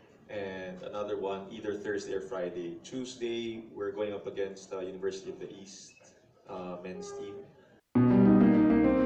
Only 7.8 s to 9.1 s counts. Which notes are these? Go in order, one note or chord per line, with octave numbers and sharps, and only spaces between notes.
B2
G3
D#4
A#3
D#4
A#3
C4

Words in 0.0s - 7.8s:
and another one either Thursday or Friday. Tuesday, we're going up against uh, University of the East uh, men's team.